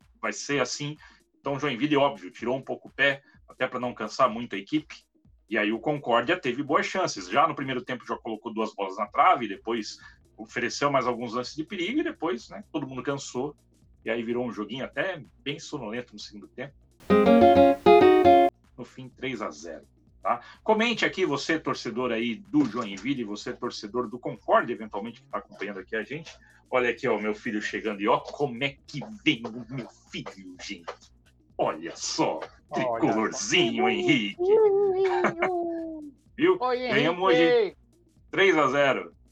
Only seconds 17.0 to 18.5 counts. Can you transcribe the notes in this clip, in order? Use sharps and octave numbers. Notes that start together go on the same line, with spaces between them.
G#3 C4
A#3 C#4
C#4 F4
C#4 F4
F4 G#4
D#4 F#4
C#4 F4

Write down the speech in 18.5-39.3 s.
No fim, 3 a 0 Tá? Comente aqui, você torcedor aí do Joinville, você torcedor do Concorde, eventualmente, que está acompanhando aqui a gente. Olha aqui, ó, meu filho chegando e ó, como é que vem o meu filho, gente. Olha só, tricolorzinho, Olha. Henrique. Viu? Oi, Ganhamos hoje 3 a 0